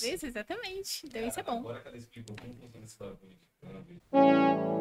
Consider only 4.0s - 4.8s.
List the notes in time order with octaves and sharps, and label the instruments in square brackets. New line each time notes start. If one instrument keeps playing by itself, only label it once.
[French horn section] A2 E3 G3 C#4